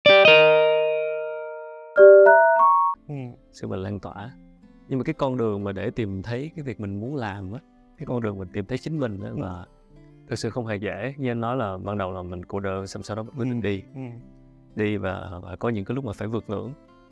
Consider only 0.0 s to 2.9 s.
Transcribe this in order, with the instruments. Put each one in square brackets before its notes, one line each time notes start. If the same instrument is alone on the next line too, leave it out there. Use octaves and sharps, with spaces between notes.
[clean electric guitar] G4 D5
A#4 D#5
[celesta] G4 D5 F6
E5 A#5 F#6
A#5 C#6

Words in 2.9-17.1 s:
ừ. sứ mệnh lan tỏa nhưng mà cái con đường mà để tìm thấy cái việc mình muốn làm á cái con đường mình tìm thấy chính mình á Ừ. và thực sự không hề dễ như anh nói là ban đầu là mình cô đơn xong sau đó quyết định đi ừ. đi và, và có những cái lúc mà phải vượt ngưỡng